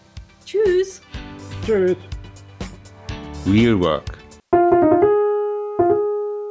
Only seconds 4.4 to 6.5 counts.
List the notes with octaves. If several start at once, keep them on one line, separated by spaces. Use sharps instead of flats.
F4
F4
D#4
F4
G#4
F4
G#4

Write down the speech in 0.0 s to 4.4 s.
Tschüss. Tschüss. Real Work.